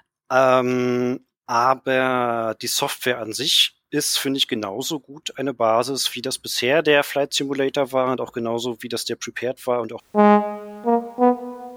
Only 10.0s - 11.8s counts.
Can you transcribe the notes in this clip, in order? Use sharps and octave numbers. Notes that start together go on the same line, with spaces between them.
G#3
A#3
B3